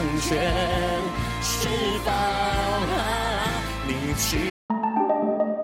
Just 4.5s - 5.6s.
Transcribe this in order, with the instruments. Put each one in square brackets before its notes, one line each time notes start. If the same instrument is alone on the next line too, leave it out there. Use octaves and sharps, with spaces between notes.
[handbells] A3 A#5
A5
D4 G4 G5
D#5
A3
D#5